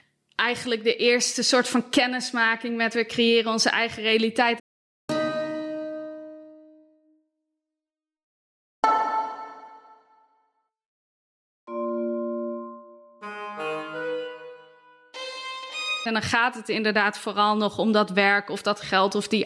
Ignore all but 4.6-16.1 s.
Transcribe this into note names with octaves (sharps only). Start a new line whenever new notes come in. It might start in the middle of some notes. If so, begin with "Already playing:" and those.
D#4 B5
A4
A#3 F4 D5 C6
G#3
D#3
B4
C5
D#6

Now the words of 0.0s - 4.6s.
eigenlijk de eerste soort van kennismaking met we creëren onze eigen realiteit.